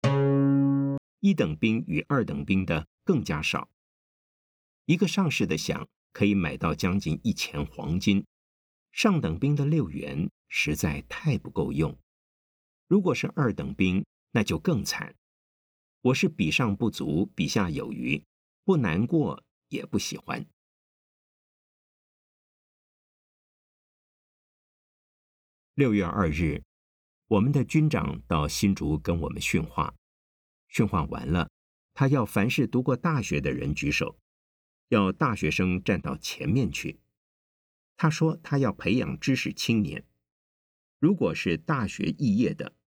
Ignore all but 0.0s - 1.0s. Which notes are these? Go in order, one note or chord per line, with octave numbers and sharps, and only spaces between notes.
C#3 C#4